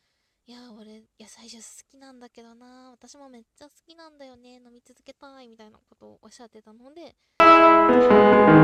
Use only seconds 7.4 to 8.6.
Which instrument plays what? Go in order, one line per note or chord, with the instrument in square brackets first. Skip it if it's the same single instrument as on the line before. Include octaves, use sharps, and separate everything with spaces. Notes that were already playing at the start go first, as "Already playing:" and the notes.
Already playing: [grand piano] G#3 [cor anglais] E4
[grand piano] B3
G#3
G#3
D#3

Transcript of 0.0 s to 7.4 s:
いや俺野菜ジュース好きなんだけどな私もめっちゃ好きなんだよね飲み続けたいみたいなことをおっしゃってたので